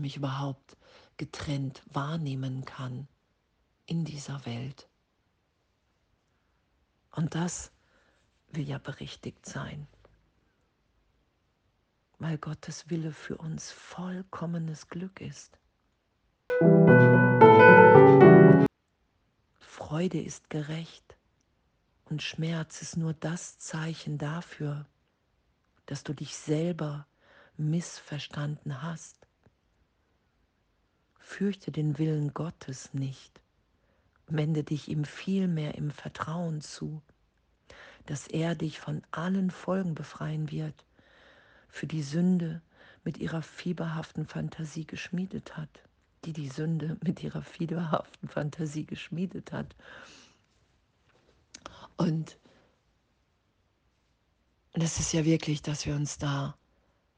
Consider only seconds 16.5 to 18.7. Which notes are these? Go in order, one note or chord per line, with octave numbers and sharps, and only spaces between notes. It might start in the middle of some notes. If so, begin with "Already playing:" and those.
Already playing: B4
E3 G3
B2 B4
F#3 B4
A2 A4
B4
F#3
A4
C#3 G4
E3 G3 F#4
C#3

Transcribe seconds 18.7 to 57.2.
Freude ist gerecht und Schmerz ist nur das Zeichen dafür, dass du dich selber missverstanden hast. Fürchte den Willen Gottes nicht, wende dich ihm vielmehr im Vertrauen zu, dass er dich von allen Folgen befreien wird, für die Sünde mit ihrer fieberhaften Fantasie geschmiedet hat, die die Sünde mit ihrer fieberhaften Fantasie geschmiedet hat. Und es ist ja wirklich, dass wir uns da